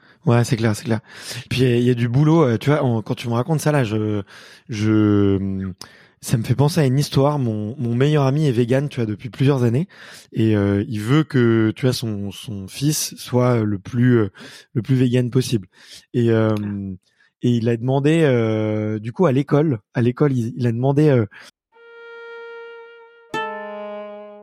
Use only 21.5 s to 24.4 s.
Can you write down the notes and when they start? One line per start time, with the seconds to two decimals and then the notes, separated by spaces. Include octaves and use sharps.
21.77 A#4
23.34 G#3 A4